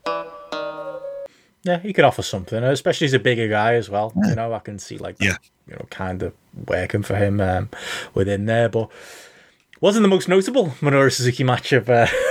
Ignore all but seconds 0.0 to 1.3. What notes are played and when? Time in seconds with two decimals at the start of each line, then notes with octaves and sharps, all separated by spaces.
0.05 E3 D5
0.52 D#3 D5
0.77 D5
0.84 C#5
0.93 C5
1.01 C#5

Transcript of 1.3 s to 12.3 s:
Yeah, he could offer something, especially as a bigger guy as well. Yeah. You know, I can see like that, yeah. you know, kind of working for him um, within there. But wasn't the most notable Minoru Suzuki match of uh,